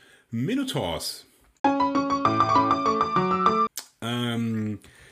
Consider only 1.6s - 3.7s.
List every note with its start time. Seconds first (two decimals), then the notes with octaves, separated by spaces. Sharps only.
1.64 C#4 G#5
1.80 B5
1.95 C#4 C#6
2.10 C#6
2.25 A2 D6
2.40 D6
2.49 C#6
2.55 C#4 B5
2.71 D6
2.86 A3 C#6
3.01 D6
3.16 F#3 D6
3.31 E6
3.46 A3 D6